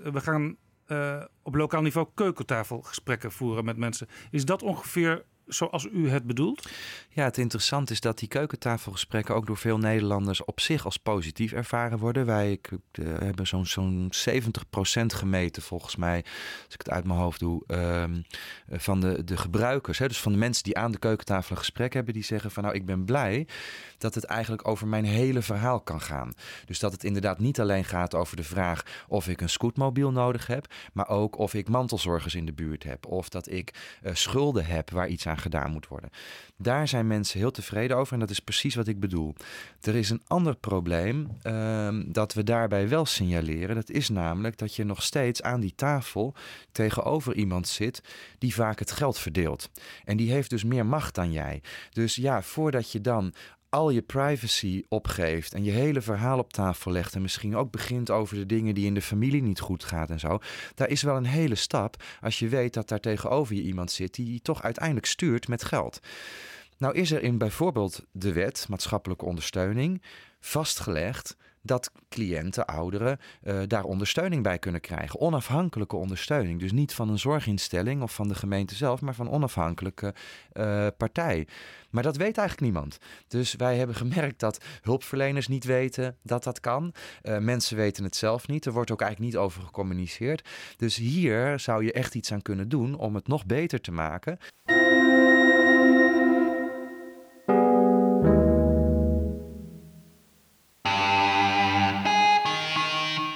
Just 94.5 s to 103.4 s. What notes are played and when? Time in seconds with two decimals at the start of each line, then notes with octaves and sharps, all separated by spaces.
94.69 C4 E4 F4 A#6
97.48 G3 B3 G#4
98.22 D#2 E3 G#3
100.85 G2
102.06 G#4
102.46 D#3
102.76 D#3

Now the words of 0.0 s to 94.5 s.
Uh, we gaan op lokaal niveau keukentafelgesprekken voeren met mensen. Is dat ongeveer zoals u het bedoelt? Ja, het interessante is dat die keukentafelgesprekken ook door veel Nederlanders op zich als positief ervaren worden. Wij uh, hebben zo'n zo'n 70% gemeten, volgens mij, als ik het uit mijn hoofd doe, uh, van de, de gebruikers. Hè, dus van de mensen die aan de keukentafel een gesprek hebben, die zeggen van nou, ik ben blij dat het eigenlijk over mijn hele verhaal kan gaan. Dus dat het inderdaad niet alleen gaat over de vraag of ik een scootmobiel nodig heb, maar ook of ik mantelzorgers in de buurt heb. Of dat ik uh, schulden heb waar iets aan gedaan moet worden. Daar zijn mensen heel tevreden over en dat is precies wat ik bedoel. Er is een ander probleem uh, dat we daarbij wel signaleren. Dat is namelijk dat je nog steeds aan die tafel tegenover iemand zit die vaak het geld verdeelt. En die heeft dus meer macht dan jij. Dus ja, voordat je dan al je privacy opgeeft en je hele verhaal op tafel legt en misschien ook begint over de dingen die in de familie niet goed gaat en zo, daar is wel een hele stap als je weet dat daar tegenover je iemand zit die je toch uiteindelijk stuurt met geld. Nou is er in bijvoorbeeld de wet maatschappelijke ondersteuning vastgelegd dat cliënten, ouderen, uh, daar ondersteuning bij kunnen krijgen. Onafhankelijke ondersteuning. Dus niet van een zorginstelling of van de gemeente zelf, maar van onafhankelijke uh, partij. Maar dat weet eigenlijk niemand. Dus wij hebben gemerkt dat hulpverleners niet weten dat dat kan. Uh, mensen weten het zelf niet. Er wordt ook eigenlijk niet over gecommuniceerd. Dus hier zou je echt iets aan kunnen doen om het nog beter te maken.